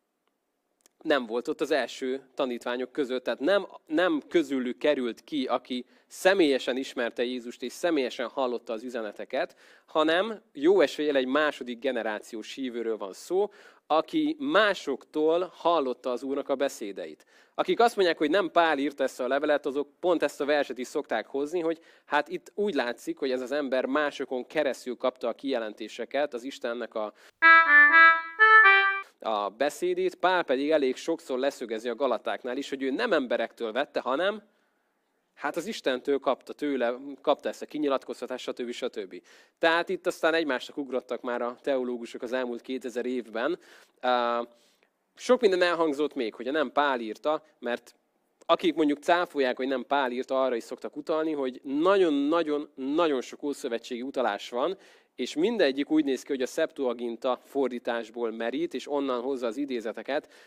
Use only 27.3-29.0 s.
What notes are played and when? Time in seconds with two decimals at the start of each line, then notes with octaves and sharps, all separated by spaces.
27.43 E4
27.68 D4
27.92 E4
28.40 A4
28.65 G4